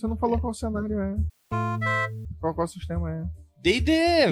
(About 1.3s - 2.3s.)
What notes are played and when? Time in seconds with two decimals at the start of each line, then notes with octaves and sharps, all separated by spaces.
1.52 A2 A3 F4
1.81 C5 E5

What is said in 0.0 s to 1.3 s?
Você não falou qual cenário é.